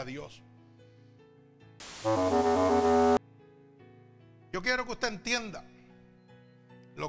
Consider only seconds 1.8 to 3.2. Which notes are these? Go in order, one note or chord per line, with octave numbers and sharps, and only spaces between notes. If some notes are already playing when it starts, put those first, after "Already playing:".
A2
F#2
E2
E2
F#2
E2
E2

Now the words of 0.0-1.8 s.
a Dios.